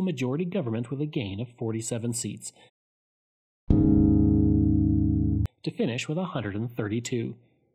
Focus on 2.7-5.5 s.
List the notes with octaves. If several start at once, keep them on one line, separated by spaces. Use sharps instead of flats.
G#1 D#2 G#2 C#3